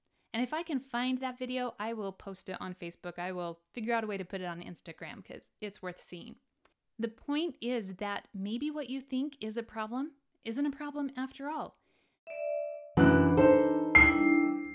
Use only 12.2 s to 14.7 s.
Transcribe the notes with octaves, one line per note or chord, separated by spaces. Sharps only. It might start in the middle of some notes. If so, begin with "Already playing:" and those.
D5 E5
F#2 E3 D4 F#6
D#4 A4 C5
G3 D4 E4 C7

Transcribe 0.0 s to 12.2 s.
And if I can find that video, I will post it on Facebook. I will figure out a way to put it on Instagram because it's worth seeing. The point is that maybe what you think is a problem isn't a problem after all.